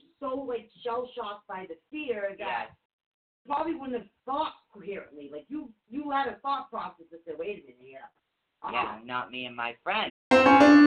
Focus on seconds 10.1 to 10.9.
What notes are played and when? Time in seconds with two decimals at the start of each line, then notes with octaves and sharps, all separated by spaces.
10.31 C4
10.46 C#4
10.60 D4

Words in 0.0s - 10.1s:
so like shell shocked by the fear that Yes. Probably wouldn't have thought coherently. Like you you had a thought process that said, wait a minute yeah." Uh-uh. Yeah, not me and my friends.